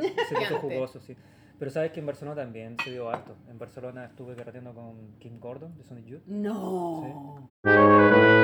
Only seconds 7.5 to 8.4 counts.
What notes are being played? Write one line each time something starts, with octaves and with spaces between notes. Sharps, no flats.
G#2 G4
C#5
C#5
B4
A2 B4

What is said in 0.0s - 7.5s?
Se puso jugoso, sí. Pero sabes que en Barcelona también se dio harto. En Barcelona estuve carreteando con Kim Gordon de Sonic Youth. ¡No!